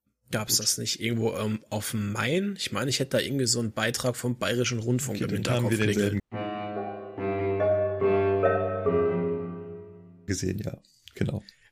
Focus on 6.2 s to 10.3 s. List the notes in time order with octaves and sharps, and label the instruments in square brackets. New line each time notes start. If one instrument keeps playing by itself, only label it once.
[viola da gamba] G#2 [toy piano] E4
[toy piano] G4 C5 E5 G5
[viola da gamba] G2 [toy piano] D#4
[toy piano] G4 C5 D#5 G#5
[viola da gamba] G2 [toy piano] G4
[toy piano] A#4 C#5 E5
[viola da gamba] F2 [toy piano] G#4